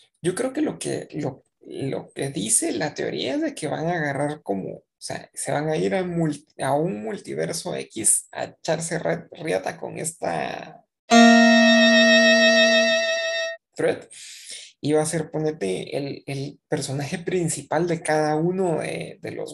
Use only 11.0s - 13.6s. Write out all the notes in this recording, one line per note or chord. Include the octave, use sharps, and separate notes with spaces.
A#3 E5 A#6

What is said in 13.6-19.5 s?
thread y va a ser ponerte el, el personaje principal de cada uno de, de los